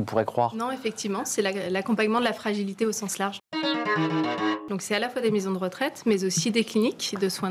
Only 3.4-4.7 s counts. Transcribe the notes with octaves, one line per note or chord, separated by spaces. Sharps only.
D#4
C#4
A#3
G#3
D#3
D#3
A#2
G#2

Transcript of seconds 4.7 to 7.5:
Donc, c'est à la fois des maisons de retraite, mais aussi des cliniques de soins